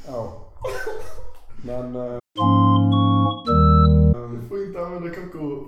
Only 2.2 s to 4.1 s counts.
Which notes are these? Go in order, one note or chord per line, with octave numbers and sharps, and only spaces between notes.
G#2 F3 A#3 C#4 C6
C#6
D#2 D#3 G3 E6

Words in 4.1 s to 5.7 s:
Du får inte använda kakao.